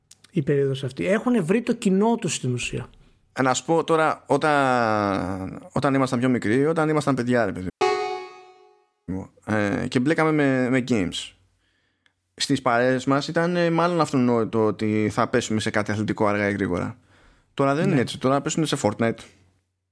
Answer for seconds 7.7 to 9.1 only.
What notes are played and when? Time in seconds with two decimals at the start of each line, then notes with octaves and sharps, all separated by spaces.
7.81 F#4 G#4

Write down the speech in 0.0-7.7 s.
η περίοδος αυτή. Έχουν βρει το κοινό τους στην ουσία. Ε, Να σου πω τώρα, όταν, όταν ήμασταν πιο μικροί, όταν ήμασταν παιδιά, ρε παιδί